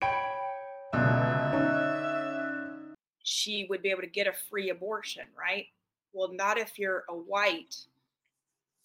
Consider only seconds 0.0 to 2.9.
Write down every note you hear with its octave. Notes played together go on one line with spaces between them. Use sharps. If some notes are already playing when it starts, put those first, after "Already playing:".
C#5 G5 B5 D7
C#2 B2 D3 E5
C#4 D#4